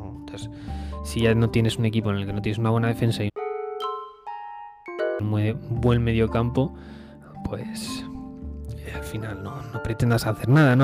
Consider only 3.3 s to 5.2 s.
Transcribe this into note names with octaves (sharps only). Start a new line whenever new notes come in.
G#4 A4 F#5
C6 E6 G7
G#5 A#5
F4 C#7
G4 A4 B4 D#5 F#6